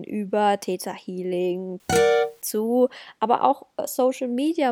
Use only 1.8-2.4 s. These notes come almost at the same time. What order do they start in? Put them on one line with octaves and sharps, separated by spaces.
F#5 A#4 D5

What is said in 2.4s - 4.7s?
zu, aber auch äh, Social Media